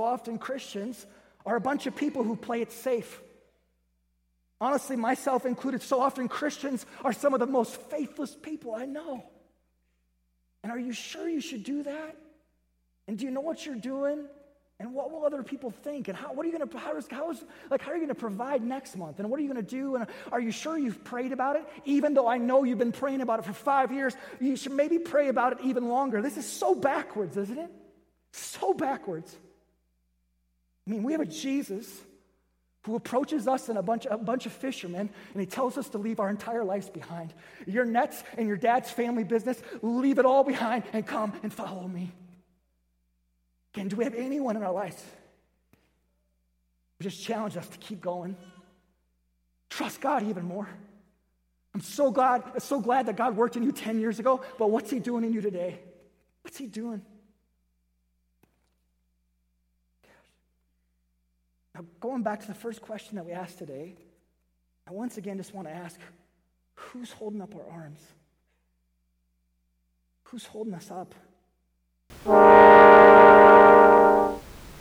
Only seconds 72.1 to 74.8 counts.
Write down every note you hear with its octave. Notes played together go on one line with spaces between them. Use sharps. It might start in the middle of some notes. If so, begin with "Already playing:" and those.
G#3 A#3 D4 G4 A#4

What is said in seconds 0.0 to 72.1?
often Christians are a bunch of people who play it safe. Honestly, myself included, so often Christians are some of the most faithless people I know. And are you sure you should do that? And do you know what you're doing? And what will other people think? And how, what are you going to, how is, how is, like, how are you going to provide next month? And what are you going to do? And are you sure you've prayed about it? Even though I know you've been praying about it for five years, you should maybe pray about it even longer. This is so backwards, isn't it? So backwards. I mean, we have a Jesus who approaches us and a bunch, a bunch of fishermen, and he tells us to leave our entire lives behind. Your nets and your dad's family business, leave it all behind and come and follow me. Again, do we have anyone in our lives who just challenge us to keep going? Trust God even more. I'm so glad, so glad that God worked in you 10 years ago, but what's He doing in you today? What's He doing? Now, going back to the first question that we asked today, I once again just want to ask who's holding up our arms? Who's holding us up?